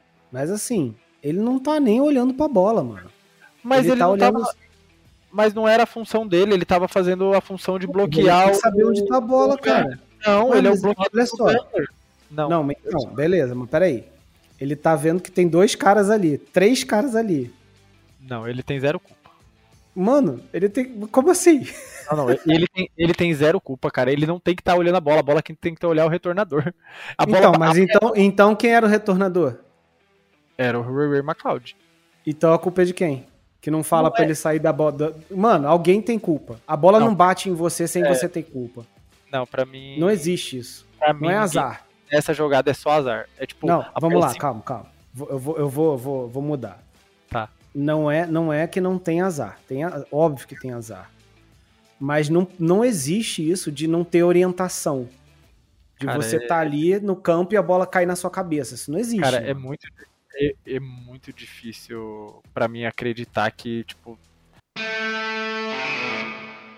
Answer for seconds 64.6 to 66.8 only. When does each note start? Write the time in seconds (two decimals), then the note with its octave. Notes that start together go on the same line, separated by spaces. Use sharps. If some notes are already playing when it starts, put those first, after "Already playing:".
64.77 A3
65.72 C3
65.84 D3
65.96 B2
66.08 A2